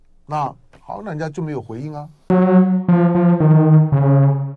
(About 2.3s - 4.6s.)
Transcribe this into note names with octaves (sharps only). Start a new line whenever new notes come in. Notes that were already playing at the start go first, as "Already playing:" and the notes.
Already playing: F#3
F3
F3
D#3
C#3